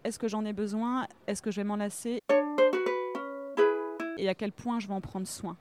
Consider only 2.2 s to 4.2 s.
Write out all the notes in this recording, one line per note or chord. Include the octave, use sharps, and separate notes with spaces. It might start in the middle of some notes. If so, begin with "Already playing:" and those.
D4 C#5
C5
F#4 B4
B4
C#4
E4 G#4 B4
E4